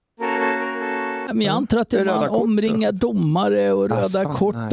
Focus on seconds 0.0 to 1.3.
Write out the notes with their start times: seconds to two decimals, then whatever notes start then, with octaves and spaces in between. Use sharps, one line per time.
0.20 A#3 C#4 F#4 A4 A#4
0.40 A4
0.60 A#4
0.81 A4